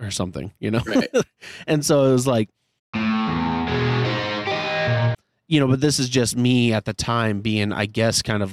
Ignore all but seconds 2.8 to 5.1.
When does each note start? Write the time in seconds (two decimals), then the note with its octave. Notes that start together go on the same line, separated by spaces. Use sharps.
2.95 A2
3.27 E2
3.68 B2 G#3
4.05 D#4 C5
4.47 G4 D#5
4.87 A#2